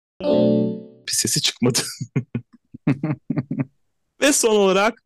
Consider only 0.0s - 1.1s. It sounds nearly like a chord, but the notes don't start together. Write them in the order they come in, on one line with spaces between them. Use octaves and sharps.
F#3 D4 C4 A3 B2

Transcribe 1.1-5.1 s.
bir sesi çıkmadı. Ve son olarak